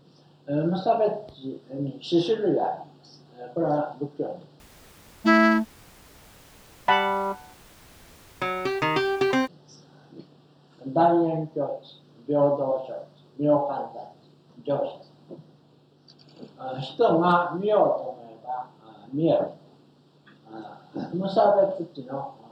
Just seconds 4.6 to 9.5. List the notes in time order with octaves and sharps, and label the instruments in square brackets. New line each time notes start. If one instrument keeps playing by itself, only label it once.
[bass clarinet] A3 [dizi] E4
[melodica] G3 [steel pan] F#5 A5 B5
[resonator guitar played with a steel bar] F#3
G4
D#3
G4
G4
C4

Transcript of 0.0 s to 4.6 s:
別。無差別に四種類あります。これは仏教に言って